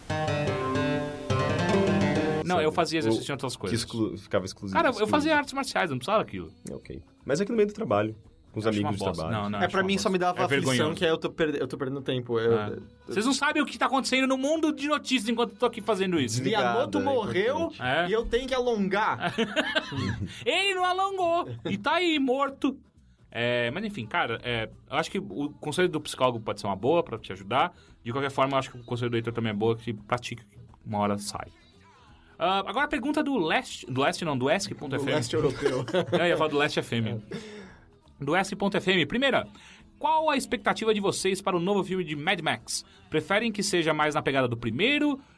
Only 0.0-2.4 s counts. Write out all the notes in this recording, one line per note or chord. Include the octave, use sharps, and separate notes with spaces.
D#3
D3
C3
D3
C3
D3
D#3
F3
A3
G3
D#3
D3
D#3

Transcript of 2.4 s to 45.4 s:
Não, sabe? eu fazia exercício O- em outras Que coisas. exclu- ficava exclusivo. Cara, eu exclusivo. fazia artes marciais, eu não precisava daquilo. É, Ok. Mas é que no meio do trabalho. Com os amigos de bosta. trabalho. Não, não, É, pra mim só me dava é aflição, vergonhoso. que é eu tô, perde- eu tô perdendo tempo. Eu, É. Vocês não sabem o que tá acontecendo no mundo de notícias enquanto eu tô aqui fazendo isso. Miyamoto é morreu. É. e eu tenho que alongar. Ele não alongou e tá aí morto. É, mas enfim, cara, é, eu acho que o conselho do psicólogo pode ser uma boa pra te ajudar. De qualquer forma, eu acho que o conselho do Heitor também é boa, que pratique, que uma hora sai. Ah, agora a pergunta do leste, do leste não, do o ESC.fm. leste europeu. Eu ia falar do Leste FM. Do S.FM. Primeira, qual a expectativa de vocês para o novo filme de Mad Max? Preferem que seja mais na pegada do primeiro